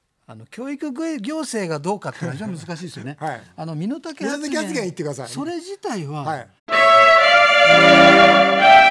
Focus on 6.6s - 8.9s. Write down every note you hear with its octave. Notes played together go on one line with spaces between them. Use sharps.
C#5 E5
D5 F5
E3 G3 C#4
E5 G5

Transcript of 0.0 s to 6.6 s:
あの教育行政がどうかっていうのは非常に難しいですよね。はい。あの身の丈発言。身の丈発言言ってください。それ自体は、はい。